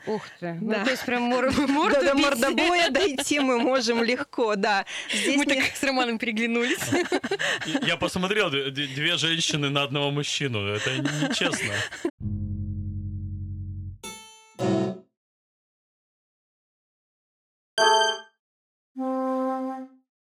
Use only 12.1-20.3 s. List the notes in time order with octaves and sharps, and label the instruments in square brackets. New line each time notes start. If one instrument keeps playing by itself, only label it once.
[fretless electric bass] F#1 G#2
[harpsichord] A4
C2 F#2 A2
[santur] A3 G4 G#4 [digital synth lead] G6
[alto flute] C4